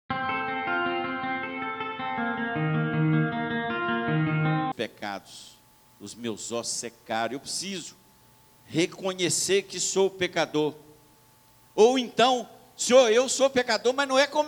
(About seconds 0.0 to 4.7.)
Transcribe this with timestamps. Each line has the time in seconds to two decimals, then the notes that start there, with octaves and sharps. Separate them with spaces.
0.10 C4
0.29 A4
0.48 C4
0.67 F4
0.86 C4
1.04 C4
1.23 C4
1.43 A4
1.62 A4
1.80 A4
1.99 C4
2.18 A#3
2.38 A#3
2.56 D#3
2.74 A#3
2.93 D#3
3.13 A#3
3.32 A#3
3.50 A#3
3.70 F4
3.88 A#3
4.08 D#3
4.27 D#3
4.45 C4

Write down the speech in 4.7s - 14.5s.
pecados, os meus ossos secaram, eu preciso reconhecer que sou pecador. Ou então, Senhor, eu sou pecador, mas não é como